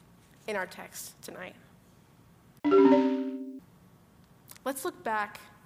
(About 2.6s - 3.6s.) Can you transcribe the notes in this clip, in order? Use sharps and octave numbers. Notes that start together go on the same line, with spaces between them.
D4
G4
C#4
C4
D5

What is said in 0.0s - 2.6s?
in our text tonight.